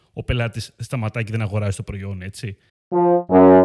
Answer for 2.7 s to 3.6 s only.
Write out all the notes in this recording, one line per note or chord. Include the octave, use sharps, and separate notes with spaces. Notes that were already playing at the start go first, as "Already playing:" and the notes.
F3
F#2